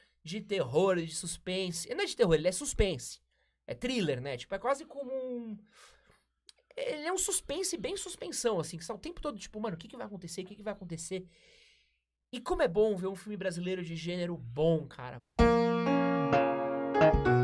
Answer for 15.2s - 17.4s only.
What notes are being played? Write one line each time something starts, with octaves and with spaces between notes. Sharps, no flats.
F3 A#3
C#4
B2
C#3 F4
G#4
D#3
C#3
B2 F#4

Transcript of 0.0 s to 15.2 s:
de terror, de suspense. Não é de terror, ele é suspense. É thriller, né? Tipo, é quase como um... Ele é um suspense bem suspensão, assim. Que está o tempo todo, tipo, mano, o que, que vai acontecer? O que, que vai acontecer? E como é bom ver um filme brasileiro de gênero bom, cara.